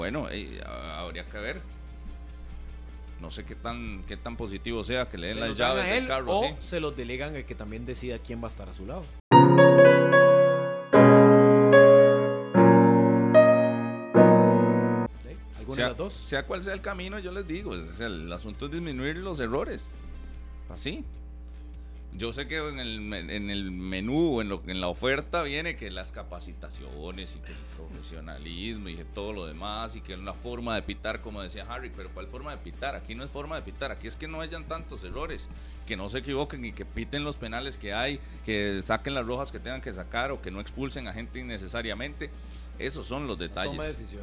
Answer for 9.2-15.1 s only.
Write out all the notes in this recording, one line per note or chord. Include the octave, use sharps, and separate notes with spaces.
C#3 F3 B3 A#5
C#5
C#5
B4
C#5
B2 G#3 C#4
C#5
A#2 F#3 C#4
D#5
A#2 F#3 B3 D#4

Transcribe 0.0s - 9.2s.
Bueno, eh, habría que ver. No sé qué tan qué tan positivo sea que le den ¿Se las llaves del carro, o ¿sí? se los delegan a que también decida quién va a estar a su lado.